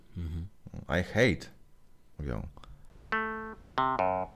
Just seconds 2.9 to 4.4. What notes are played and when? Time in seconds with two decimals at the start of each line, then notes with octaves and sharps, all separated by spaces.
3.12 A3
3.78 C3
3.99 F#2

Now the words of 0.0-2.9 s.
Mhm. I hate, mówią.